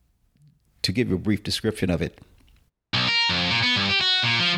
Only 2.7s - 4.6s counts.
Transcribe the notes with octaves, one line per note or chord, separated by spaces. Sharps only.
B1
A#4
F2
A#2
B3
G2
G4
F#4
A#2
F3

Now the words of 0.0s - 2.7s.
to give you a brief description of it,